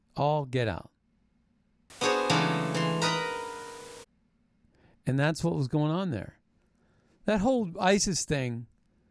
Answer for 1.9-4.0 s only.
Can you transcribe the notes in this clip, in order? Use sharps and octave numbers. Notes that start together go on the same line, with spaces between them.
B3 D4 F#4 G#4 C5 C#5
C#3 E3 F#3 G#3 A3 D4
E3 C6
A#4 B4 D#5 A#5 B5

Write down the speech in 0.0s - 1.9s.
all get out.